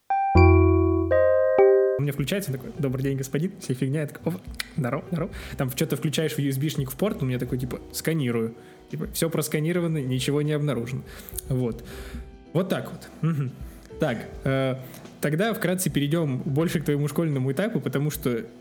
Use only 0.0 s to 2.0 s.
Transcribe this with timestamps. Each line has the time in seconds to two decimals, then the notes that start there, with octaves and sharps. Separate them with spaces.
0.10 G5
0.35 F2 E4 F#4 D7
1.11 C5 D#5
1.59 G4